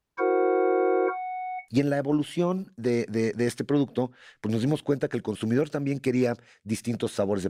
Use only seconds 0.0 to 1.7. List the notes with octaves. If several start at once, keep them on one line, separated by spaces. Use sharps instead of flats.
E4 F#4 A#4 C5 F#5
F#5